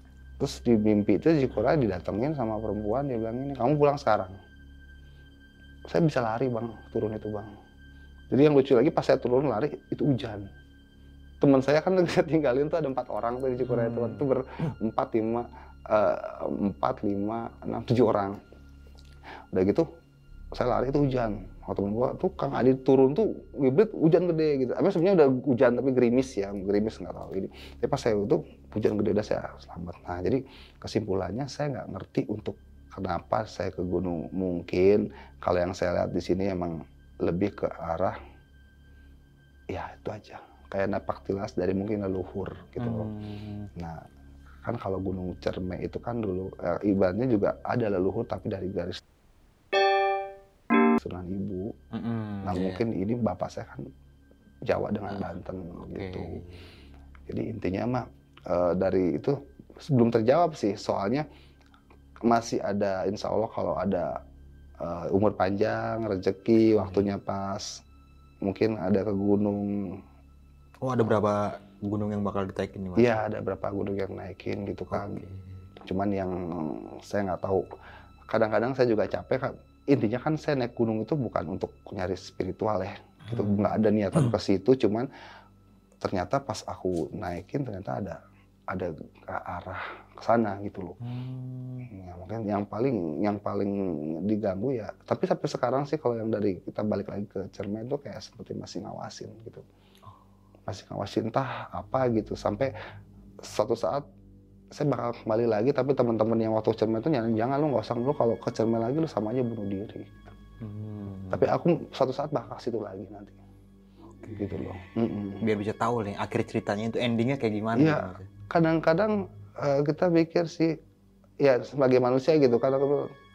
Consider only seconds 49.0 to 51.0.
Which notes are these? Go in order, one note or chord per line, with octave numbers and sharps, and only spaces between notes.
G4 D5 G5
A#3 D4 G4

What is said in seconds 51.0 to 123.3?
turunan ibu. Mm-mm, Nah, iya. mungkin ini bapak saya kan Jawa dengan Banten Oke. gitu. Jadi intinya mah eh, dari itu belum terjawab sih soalnya masih ada insya Allah kalau ada eh, umur panjang, rezeki, waktunya pas, mungkin ada ke gunung. Oh ada berapa gunung yang bakal ditaikin? Iya ada berapa gunung yang naikin gitu kan. Oke. Cuman yang saya nggak tahu. Kadang-kadang saya juga capek intinya kan saya naik gunung itu bukan untuk nyari spiritual ya. Itu Hmm. nggak ada niatan ke situ cuman ternyata pas aku naikin ternyata ada ada ke arah ke sana gitu loh. Hmm. ya, mungkin yang paling yang paling diganggu ya tapi sampai sekarang sih kalau yang dari kita balik lagi ke cermin tuh kayak seperti masih ngawasin gitu. Masih ngawasin entah apa gitu sampai suatu saat saya bakal kembali lagi tapi teman-teman yang waktu cermin itu nyaranin jangan lu nggak usah lu kalau ke cermin lagi lu sama aja bunuh diri Hmm. tapi aku suatu saat bakal situ lagi nanti gitu loh Mm-mm. biar bisa tahu nih akhir ceritanya itu endingnya kayak gimana Iya. ya? kadang-kadang eh, kita pikir sih ya sebagai manusia gitu kadang